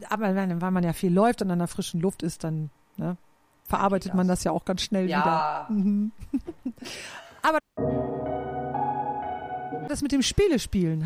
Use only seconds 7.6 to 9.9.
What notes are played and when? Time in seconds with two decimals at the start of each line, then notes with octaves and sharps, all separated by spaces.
7.77 D#2 C#3 B3 D#5
8.26 F#5
8.74 G#5
9.22 F#5
9.72 D#3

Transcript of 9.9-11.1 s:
das mit dem Spiele spielen,